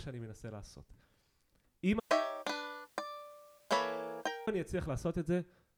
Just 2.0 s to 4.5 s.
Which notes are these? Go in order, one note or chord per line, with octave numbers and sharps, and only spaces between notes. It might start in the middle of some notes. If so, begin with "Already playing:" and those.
D#4 G4 C#5 E5
D4 B4
D5
E3 A#3 A4 C#5 B5
A#4 G5